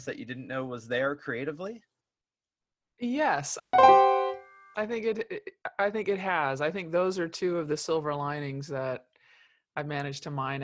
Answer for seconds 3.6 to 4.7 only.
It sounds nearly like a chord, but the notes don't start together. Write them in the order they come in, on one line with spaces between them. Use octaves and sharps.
F#5 C5 G5 G4